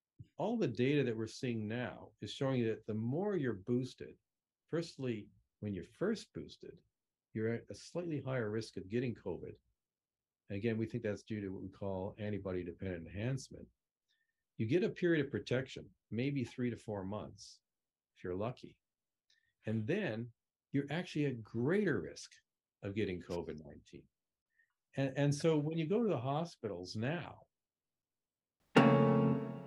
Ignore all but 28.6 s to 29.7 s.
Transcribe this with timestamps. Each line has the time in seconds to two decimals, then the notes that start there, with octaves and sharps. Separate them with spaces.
28.76 F2 C#3 A3 A#3 C#4